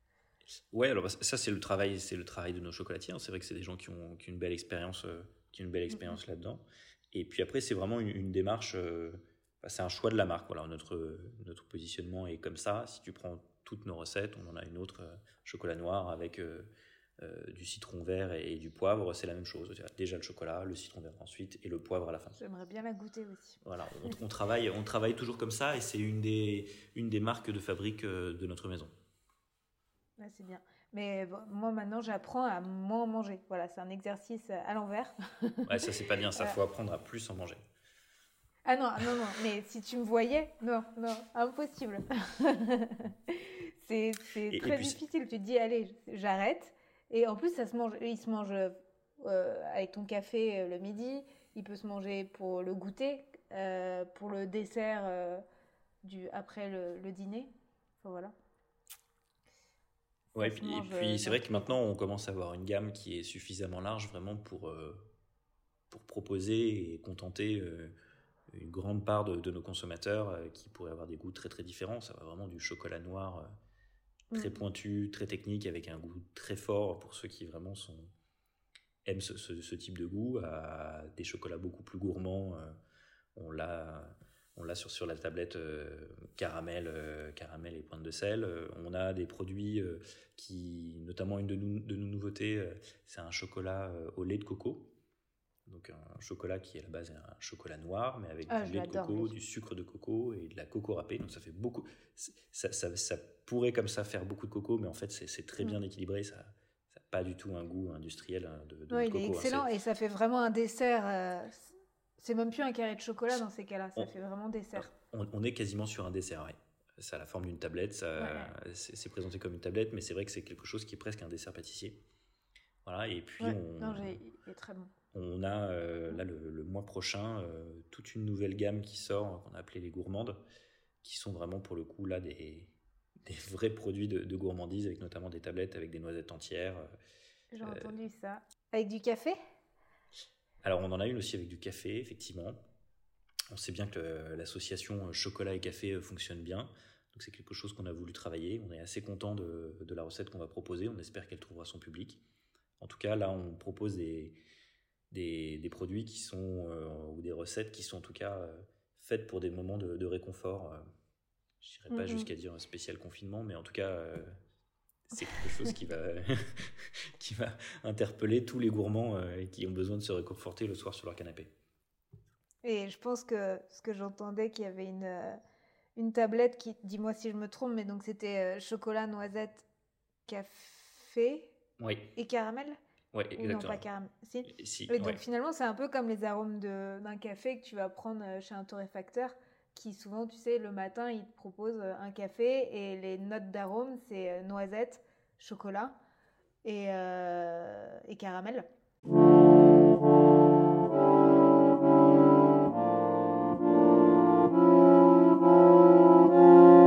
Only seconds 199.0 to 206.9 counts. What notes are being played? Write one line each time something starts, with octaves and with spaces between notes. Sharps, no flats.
D3 F3 A3
D3 F3 A3
D3 G3 C#4 E4
D3 G3 C#4 E4
A2 F3 A#3 D4 F4
A2 F3 A#3 D4 F4
F3 C#4 E4
F3 C#4 E4
F3 C#4 F4